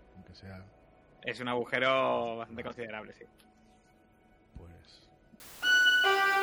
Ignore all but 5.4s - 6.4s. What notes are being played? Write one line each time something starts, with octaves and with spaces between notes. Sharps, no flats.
F#6
G4